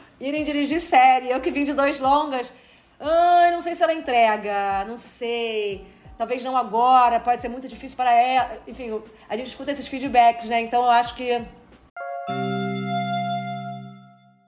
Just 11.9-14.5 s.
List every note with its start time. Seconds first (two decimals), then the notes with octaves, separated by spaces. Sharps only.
11.96 C#5 F5
12.27 C3 G3 F5 E6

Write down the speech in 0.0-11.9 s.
irem dirigir série. Eu que vim de dois longas. Ai, não sei se ela entrega, não sei. Talvez não agora, pode ser muito difícil para ela. Enfim, a gente escuta esses feedbacks, né? Então eu acho que